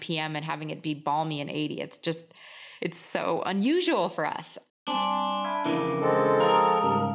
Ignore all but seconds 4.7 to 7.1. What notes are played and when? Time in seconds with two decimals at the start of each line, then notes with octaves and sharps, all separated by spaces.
4.88 G3 C4 D4 G#5 C6
5.44 E5 F5 G#5 B5
5.65 F2 C#3 E3 F3 D4 E4 A#4
6.01 G#3 C4 A4
6.40 A#4 F5 A5 D#6
6.83 G#2 C#3 G3